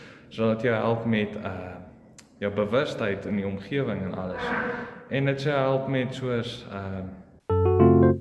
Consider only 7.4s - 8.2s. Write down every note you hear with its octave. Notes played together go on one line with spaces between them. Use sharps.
F#2 A4
F#4
C#3 A3 C4 F4
C5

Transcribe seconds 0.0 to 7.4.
sal dit jou help met uh jou bewustheid in die omgewing en alles. En dit sê help met soos uh,